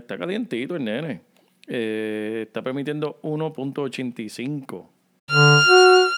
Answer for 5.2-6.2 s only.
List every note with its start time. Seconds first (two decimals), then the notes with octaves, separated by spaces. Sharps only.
5.31 D3 F6
5.66 F#4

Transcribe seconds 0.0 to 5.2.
Está calientito el nene. Eh, está permitiendo 1.85.